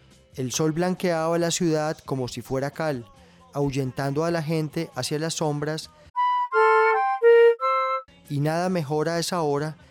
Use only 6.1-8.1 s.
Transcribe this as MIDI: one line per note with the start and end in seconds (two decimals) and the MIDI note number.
6.15 6.42 83
6.52 6.94 69
6.52 6.94 84
6.52 6.94 89
6.94 7.13 79
6.94 7.13 84
7.21 7.47 70
7.60 7.94 72
7.60 7.94 88